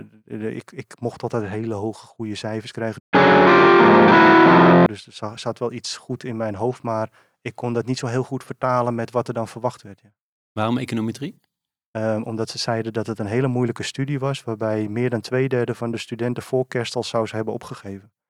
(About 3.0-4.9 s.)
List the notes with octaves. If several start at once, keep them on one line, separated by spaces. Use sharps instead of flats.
F#2 D3 F#3 G#4
F4 G4
G#2 F3 A#3
G4
E4 F#4
F2 C3 F3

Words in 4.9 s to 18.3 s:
Dus er zat wel iets goed in mijn hoofd, maar ik kon dat niet zo heel goed vertalen met wat er dan verwacht werd. Ja. Waarom econometrie? Um, omdat ze zeiden dat het een hele moeilijke studie was, waarbij meer dan twee derde van de studenten voor kerst al zou ze hebben opgegeven.